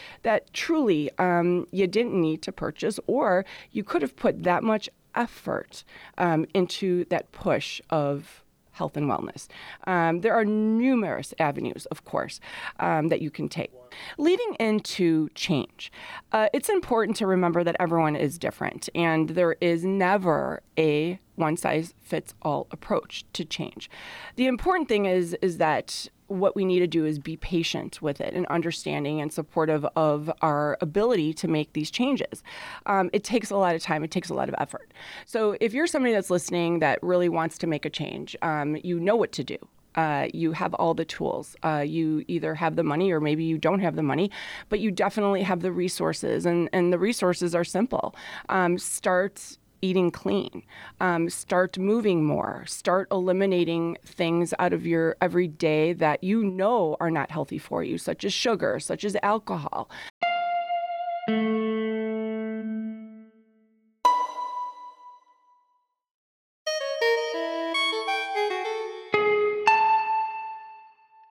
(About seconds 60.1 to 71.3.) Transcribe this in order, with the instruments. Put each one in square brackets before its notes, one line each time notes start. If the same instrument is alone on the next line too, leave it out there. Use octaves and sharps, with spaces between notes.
[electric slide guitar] F5
A3
[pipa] B5
[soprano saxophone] D#5
C#5
A#4
D#5
E4
C#6
A4
G5
G#4
F#4
A4
[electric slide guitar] G#4
A5